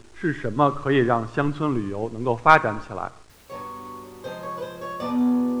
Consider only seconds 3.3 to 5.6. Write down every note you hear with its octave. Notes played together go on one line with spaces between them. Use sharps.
G2 D3 F#3 B3 C#5
C3 F3 G#3 C5
C#5
B4
C5
C#5
E2 B2 F#3 B3 D5
D5